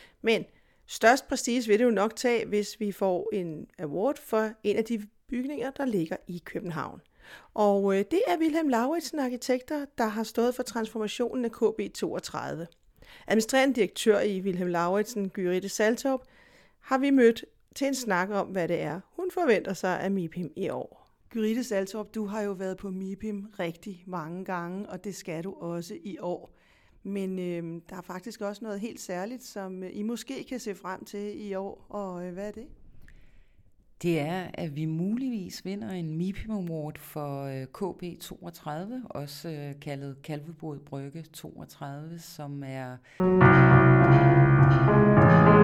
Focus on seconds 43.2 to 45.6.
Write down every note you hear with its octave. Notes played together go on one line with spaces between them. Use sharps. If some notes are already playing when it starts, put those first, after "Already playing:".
Already playing: F#3
C2
C2
C#2
C#2
C2
G#3
A1
G#3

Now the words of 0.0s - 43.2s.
Men størst prestige vil det jo nok tage, hvis vi får en award for en af de bygninger, der ligger i København. Og øh, det er Wilhelm Lauritsen Arkitekter, der har stået for transformationen af KB32. Administrerende direktør i Wilhelm Lauritsen, Gyrite Saltorp, har vi mødt til en snak om, hvad det er, hun forventer sig af MIPIM i år. Gyrite Saltorp, du har jo været på MIPIM rigtig mange gange, og det skal du også i år. Men øh, der er faktisk også noget helt særligt, som øh, I måske kan se frem til i år, og øh, hvad er det? Det er, at vi muligvis vinder en MIPIM Award for øh, KB32, også øh, kaldet Kalvebod Brygge 32, som er